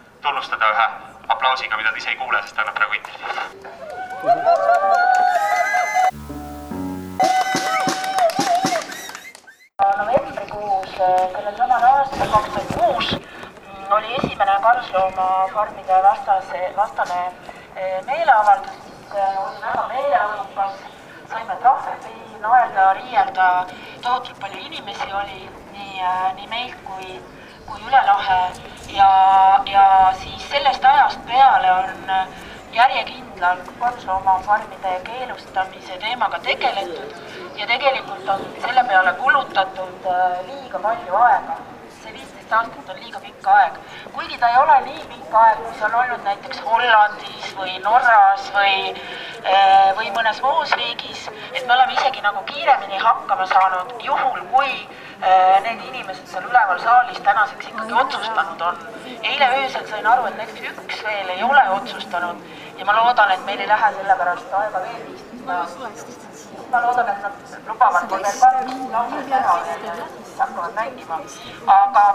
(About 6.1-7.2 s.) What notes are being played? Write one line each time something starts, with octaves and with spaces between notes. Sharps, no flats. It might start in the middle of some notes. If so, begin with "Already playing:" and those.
Already playing: D2
D3
F#2